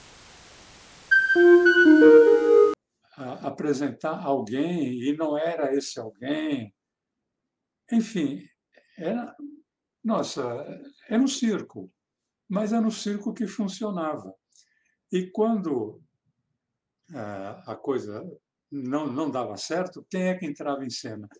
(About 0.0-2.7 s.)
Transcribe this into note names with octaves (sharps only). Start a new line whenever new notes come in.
G6
F4
F#6
D#4
A#4
G#4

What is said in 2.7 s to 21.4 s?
a, apresentar alguém e não era esse alguém. Enfim, era, nossa, era um circo, mas era um circo que funcionava. E quando uh, a coisa não, não dava certo, quem é que entrava em cena?